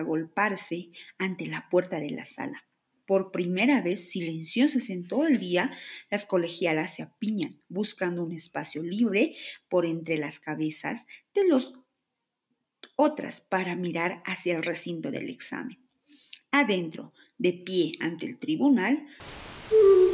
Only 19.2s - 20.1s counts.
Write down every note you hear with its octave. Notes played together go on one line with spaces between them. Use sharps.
A4
G4
F#4